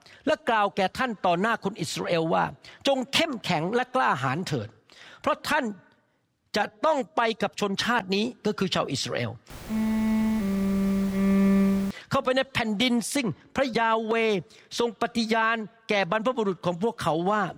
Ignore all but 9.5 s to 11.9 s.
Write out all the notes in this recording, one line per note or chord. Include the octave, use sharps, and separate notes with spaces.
A3
G3
G3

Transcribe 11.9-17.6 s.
เข้าไปในแผ่นดินซึ่งพระยาเวทรงปฏิญาณแก่บรรพบุรุษของพวกเขาว่า